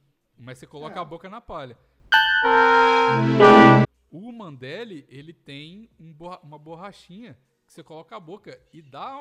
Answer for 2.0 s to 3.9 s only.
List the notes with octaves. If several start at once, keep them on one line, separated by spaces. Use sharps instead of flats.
A5 F#6 G6
C4 A#4 G#5
C3 A3 E4
G#3 D4 G4 B4